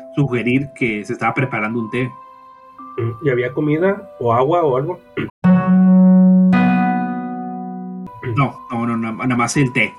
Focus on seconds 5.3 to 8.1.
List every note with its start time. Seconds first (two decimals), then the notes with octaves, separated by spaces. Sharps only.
5.44 F#3
6.53 B3